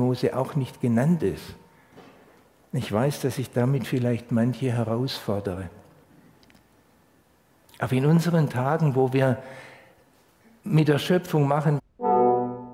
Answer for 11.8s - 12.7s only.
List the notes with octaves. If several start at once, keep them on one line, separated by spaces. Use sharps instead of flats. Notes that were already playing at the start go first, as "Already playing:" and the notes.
B2 G3 B3 A4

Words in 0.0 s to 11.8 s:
Mose auch nicht genannt ist. Ich weiß, dass ich damit vielleicht manche herausfordere. Aber in unseren Tagen, wo wir mit der Schöpfung machen,